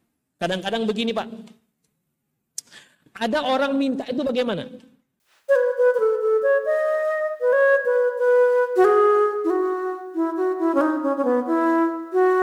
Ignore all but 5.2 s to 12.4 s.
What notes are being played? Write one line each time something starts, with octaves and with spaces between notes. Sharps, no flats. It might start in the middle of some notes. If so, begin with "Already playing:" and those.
C#5
B4
B4
B4
A4
A4
C#5
D#5
B4
C#5
B4
B4
F#4
G#4
E4
F#4
E4
F#4
E4
C#4
D#4
C#4
C#4
B3
E4
F#4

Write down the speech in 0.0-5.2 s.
Kadang-kadang begini, Pak. Ada orang minta itu bagaimana?